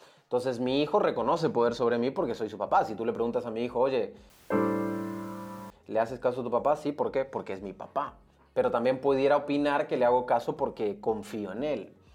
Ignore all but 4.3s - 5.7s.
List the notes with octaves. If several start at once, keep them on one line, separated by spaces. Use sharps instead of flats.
A2 G3 D4 A4 C5